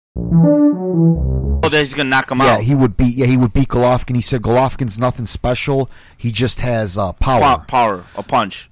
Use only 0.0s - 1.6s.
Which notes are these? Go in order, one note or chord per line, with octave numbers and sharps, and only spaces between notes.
A#1
E3
D4
F#3
E3
C2
C#2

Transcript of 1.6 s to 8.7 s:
Oh, that he's going to knock him yeah, out. he would beat. Yeah, he would beat Golovkin. He said Golovkin's nothing special. He just has uh, power. power, power, a punch.